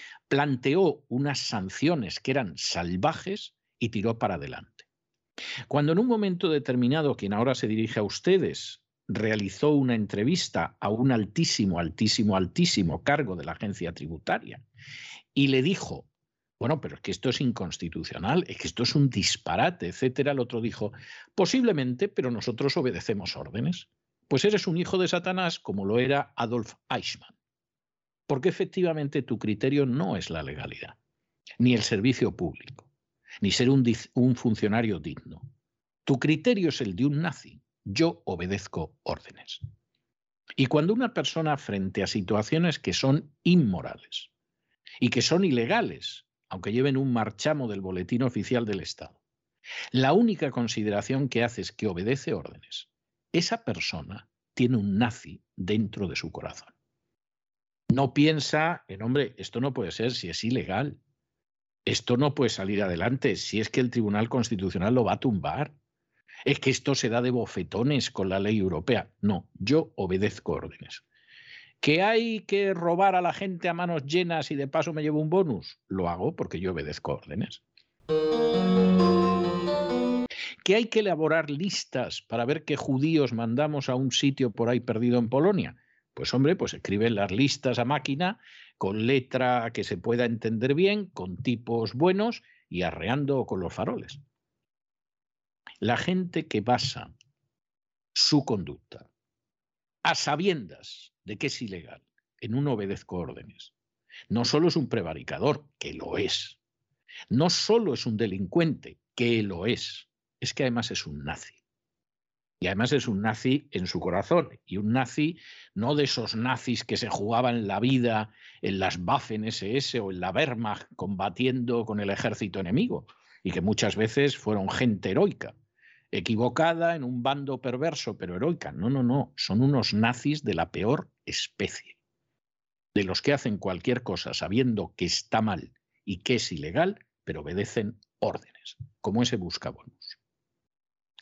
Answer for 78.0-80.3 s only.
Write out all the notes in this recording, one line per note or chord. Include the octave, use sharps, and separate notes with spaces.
D#3
A#3
F#3
F#2
F4
C4
F3
D4
B3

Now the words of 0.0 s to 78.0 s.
planteó unas sanciones que eran salvajes y tiró para adelante. Cuando en un momento determinado, quien ahora se dirige a ustedes, realizó una entrevista a un altísimo, altísimo, altísimo cargo de la agencia tributaria y le dijo, bueno, pero es que esto es inconstitucional, es que esto es un disparate, etcétera. El otro dijo, posiblemente, pero nosotros obedecemos órdenes. Pues eres un hijo de Satanás como lo era Adolf Eichmann. Porque efectivamente tu criterio no es la legalidad, ni el servicio público, ni ser un, un funcionario digno. Tu criterio es el de un nazi. Yo obedezco órdenes. Y cuando una persona frente a situaciones que son inmorales y que son ilegales, aunque lleven un marchamo del boletín oficial del Estado. La única consideración que hace es que obedece órdenes. Esa persona tiene un nazi dentro de su corazón. No piensa en, hombre, esto no puede ser si es ilegal. Esto no puede salir adelante si es que el Tribunal Constitucional lo va a tumbar. Es que esto se da de bofetones con la ley europea. No, yo obedezco órdenes. ¿Que hay que robar a la gente a manos llenas y de paso me llevo un bonus? Lo hago porque yo obedezco órdenes.